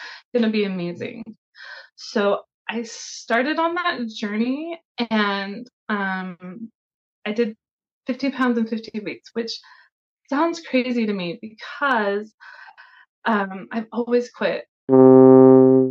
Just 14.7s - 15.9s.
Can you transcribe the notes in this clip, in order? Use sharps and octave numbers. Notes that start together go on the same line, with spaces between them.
C3